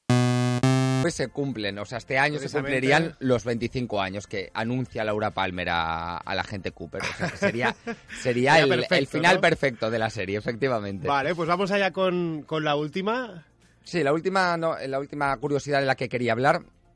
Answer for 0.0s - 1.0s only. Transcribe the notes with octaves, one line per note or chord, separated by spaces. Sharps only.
B2
C3